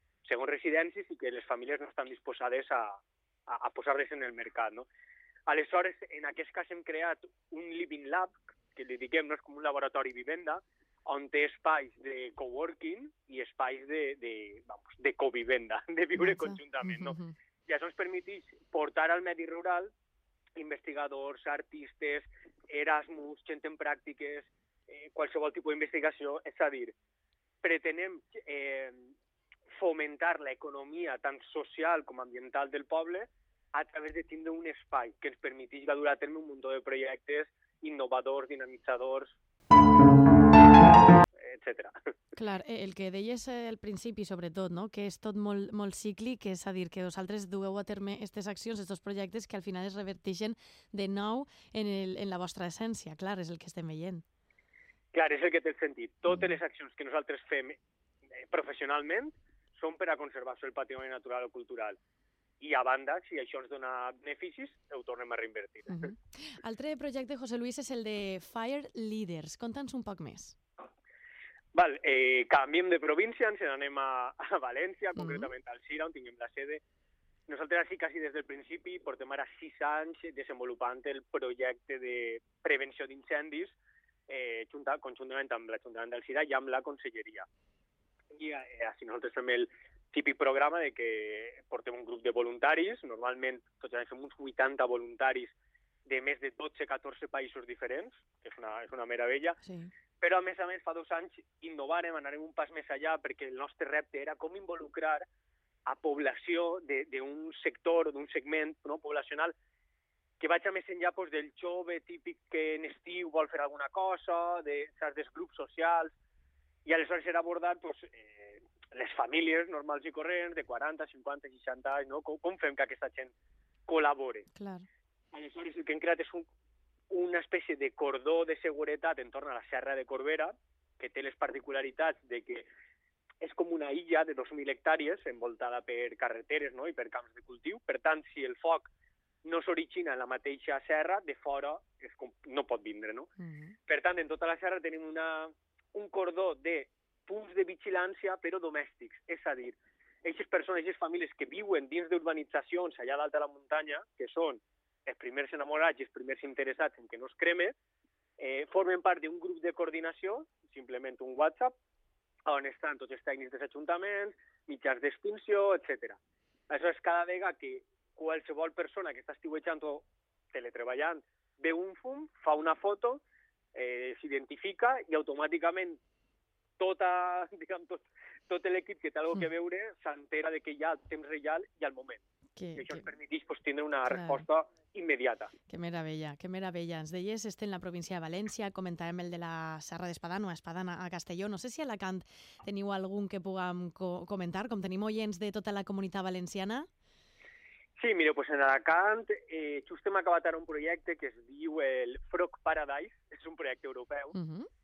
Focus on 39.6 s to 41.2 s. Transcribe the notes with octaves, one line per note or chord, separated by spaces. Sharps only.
D2 B5
C#3
D2
D2 A5
G#5
F3
A#5
F3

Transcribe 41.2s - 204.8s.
etc. Clar, eh, el que deies al principi, sobretot, no? que és tot molt, molt cíclic, és a dir, que vosaltres dueu a terme aquestes accions, aquests projectes que al final es reverteixen de nou en, el, en la vostra essència. Clar, és el que estem veient. Clar, és el que té el sentit. Totes mm. les accions que nosaltres fem eh, professionalment són per a conservació del patrimoni natural o cultural i a banda, si això ens dona beneficis, ho tornem a reinvertir. Uh -huh. Altre projecte, José Luis, és el de Fire Leaders. Conta'ns un poc més. Val, eh, canviem de província, ens n'anem a, a València, mm -hmm. concretament al Sira, on tinguem la sede. Nosaltres així, quasi des del principi, portem ara sis anys desenvolupant el projecte de prevenció d'incendis eh, junta, conjuntament amb l'Ajuntament del Sira i amb la Conselleria. I eh, així nosaltres fem el típic programa de que portem un grup de voluntaris, normalment tots els fem uns 80 voluntaris de més de 12-14 països diferents, que és una, és una meravella, sí però, a més a més, fa dos anys innovarem, anarem un pas més allà, perquè el nostre repte era com involucrar a població d'un sector, d'un segment no, poblacional que vaig a més enllà pues, del jove típic que en estiu vol fer alguna cosa, de, saps, dels grups socials, i aleshores era abordat pues, eh, les famílies normals i corrents de 40, 50, 60 anys, no? com, com fem que aquesta gent col·labore. Clar. Aleshores el que hem creat és un, una espècie de cordó de seguretat entorn a la Serra de Corbera, que té les particularitats de que és com una illa de 2.000 hectàrees envoltada per carreteres no? i per camps de cultiu. Per tant, si el foc no s'origina en la mateixa serra, de fora és com, no pot vindre. No? Mm -hmm. Per tant, en tota la serra tenim una, un cordó de punts de vigilància, però domèstics. És a dir, aquestes persones, aquestes famílies que viuen dins d'urbanitzacions allà dalt de la muntanya, que són els primers enamorats i els primers interessats en que no es creme, eh, formen part d'un grup de coordinació, simplement un WhatsApp, on estan tots els tècnics dels ajuntaments, mitjans d'extinció, etc. Aleshores, cada vegada que qualsevol persona que està estiuejant o teletreballant veu un fum, fa una foto, eh, s'identifica i automàticament tota, diguem, tot, tot l'equip que té alguna que veure s'entera de que hi ha temps real i al moment. Que, I això que, ens permeteix pues, tindre una Clar. resposta immediata. que meravella, que meravella. Ens deies, este en la província de València, comentàvem el de la Serra d'Espadà, no, Espadà a Castelló. No sé si a Alacant teniu algun que puguem co comentar, com tenim oients de tota la comunitat valenciana. Sí, mira, pues en Alacant eh, just hem acabat ara un projecte que es diu el Frog Paradise, és un projecte europeu, Uh -huh.